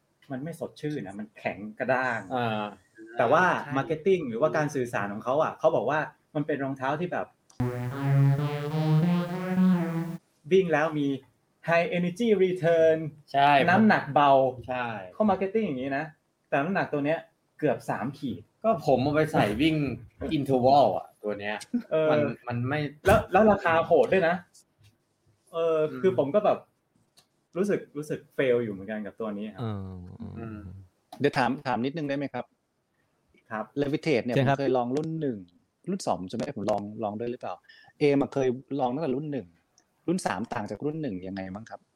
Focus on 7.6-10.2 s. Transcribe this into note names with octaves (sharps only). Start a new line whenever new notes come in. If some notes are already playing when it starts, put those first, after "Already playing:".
Already playing: B2
C#3
D3
D#3
F3
F3
F#3
F#3
F3
E3